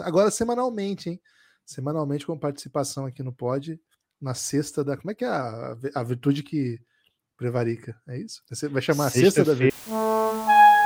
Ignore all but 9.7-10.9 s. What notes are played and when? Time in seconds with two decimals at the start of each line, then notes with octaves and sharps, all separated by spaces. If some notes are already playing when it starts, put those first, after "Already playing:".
9.89 A3
10.48 G#5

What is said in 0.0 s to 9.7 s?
Agora, semanalmente, hein? Semanalmente com participação aqui no Pod, na sexta da. Como é que é a, a virtude que prevarica? É isso? Você vai chamar a sexta da virtude?